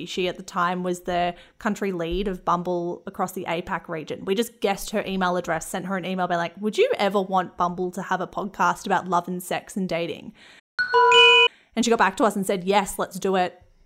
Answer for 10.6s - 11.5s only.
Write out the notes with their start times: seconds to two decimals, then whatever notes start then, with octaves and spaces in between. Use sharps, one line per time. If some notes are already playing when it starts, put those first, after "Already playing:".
10.79 F#6
10.94 A#4 B5
11.12 D#7 F#7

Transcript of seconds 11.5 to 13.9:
And she got back to us and said, Yes, let's do it